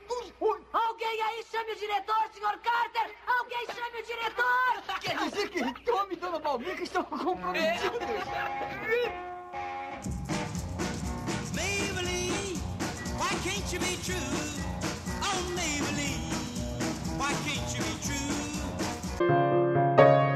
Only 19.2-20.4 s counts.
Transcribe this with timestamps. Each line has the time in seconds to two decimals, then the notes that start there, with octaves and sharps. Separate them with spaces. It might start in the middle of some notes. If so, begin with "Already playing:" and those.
Already playing: F3 C5 D5
19.29 C#3
19.52 F3
19.75 C#3
19.98 C#3 C#5 D#5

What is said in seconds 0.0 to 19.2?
Alguém aí chame o diretor, Sr. Carter! Alguém chame o diretor! Quer dizer que Tom e Dona Balmica estão comprometidos? Maybelline, why can't you be true? Oh, Maybelline, why can't you be true?